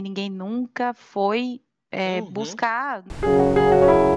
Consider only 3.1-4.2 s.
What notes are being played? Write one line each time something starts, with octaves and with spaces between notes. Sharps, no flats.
F#2 C#3 F#3 G#4
F#4
G#4
F#4
C#4
E4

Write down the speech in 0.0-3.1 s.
E ninguém nunca foi é, Uhum. buscar.